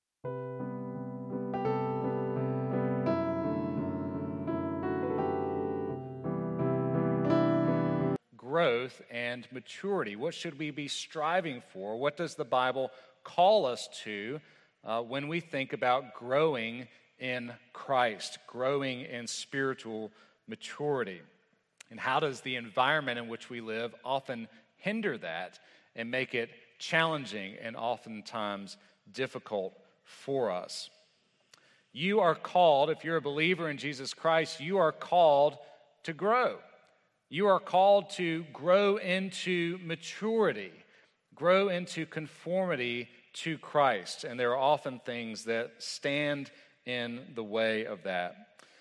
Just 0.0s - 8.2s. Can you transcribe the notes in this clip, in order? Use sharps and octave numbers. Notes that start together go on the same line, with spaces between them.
C3 B4
G3 B3
C3
G3 B3
G4
C3 A4
G3 B3
C3
G3 B3
F#2 E4
D3 A3
F#2
D3 A3
F#2 E4
D3 A3 F#4
B4
A4
F#2 G4
D3 A3
C3
E3 G3 B3
C3 E4
E3 G3 B3
D4
C3 E4
E3 G3 B3
C3